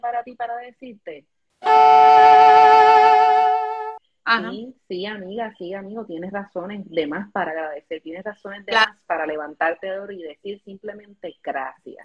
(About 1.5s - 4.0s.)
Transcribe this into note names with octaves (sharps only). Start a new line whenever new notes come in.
A4 F#5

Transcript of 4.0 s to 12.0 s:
Sí, sí, amiga, sí, amigo, tienes razones de más para agradecer, tienes razones de más para levantarte de y decir simplemente gracias.